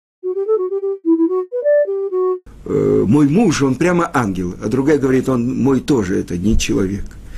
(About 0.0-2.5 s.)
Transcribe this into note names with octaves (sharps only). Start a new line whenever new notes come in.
F#4
G4
A4
F#4
G4
G4
E4
E4
F#4
B4
D5
G4
F#4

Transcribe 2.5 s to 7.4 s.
э, мой муж, он прямо ангел, а другая говорит, он мой тоже, это не человек.